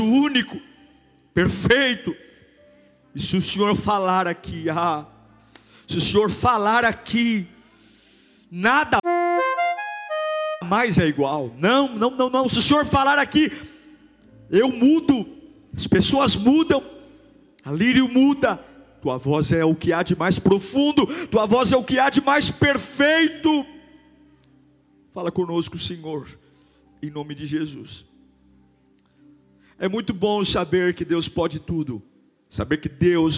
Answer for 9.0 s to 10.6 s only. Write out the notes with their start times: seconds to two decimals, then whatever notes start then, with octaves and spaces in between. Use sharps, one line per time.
9.05 F4
9.38 C5
9.58 F5
9.78 G#5
10.10 D#5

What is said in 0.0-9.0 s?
o único, perfeito. E se o Senhor falar aqui, ah, se o Senhor falar aqui, nada